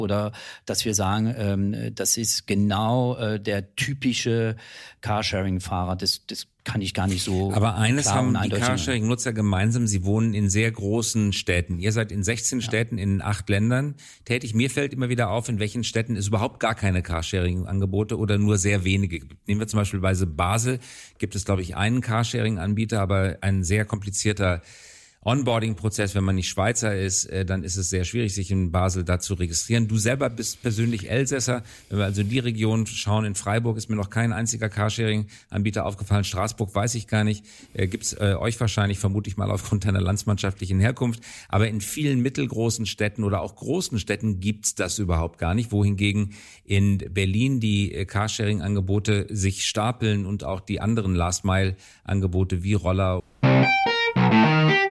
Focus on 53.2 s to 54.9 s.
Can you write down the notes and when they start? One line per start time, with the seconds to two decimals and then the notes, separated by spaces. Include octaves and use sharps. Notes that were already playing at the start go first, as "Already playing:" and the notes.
53.43 C2
53.63 G5
53.86 A#4
54.16 B1
54.31 A2
54.44 D#3
54.68 G4